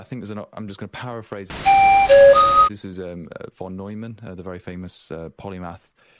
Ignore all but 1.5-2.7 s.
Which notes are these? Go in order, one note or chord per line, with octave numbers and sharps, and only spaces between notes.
G5
C#5
D#6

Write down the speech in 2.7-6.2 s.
This was um, uh, von Neumann, uh, the very famous uh, polymath.